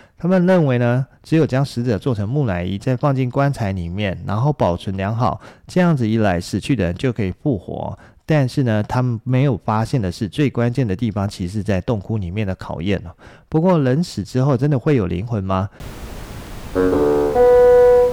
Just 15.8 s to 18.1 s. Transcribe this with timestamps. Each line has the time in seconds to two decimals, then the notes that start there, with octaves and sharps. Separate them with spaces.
16.75 F#2
16.92 D2
17.35 B3